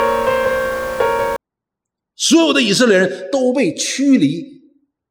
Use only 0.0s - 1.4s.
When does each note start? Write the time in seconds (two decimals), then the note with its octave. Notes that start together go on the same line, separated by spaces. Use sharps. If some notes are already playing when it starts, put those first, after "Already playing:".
Already playing: A#1 A#2 A#4 C5 C#5
0.27 C5
0.45 C5
1.00 A#4 C#5
1.19 C#5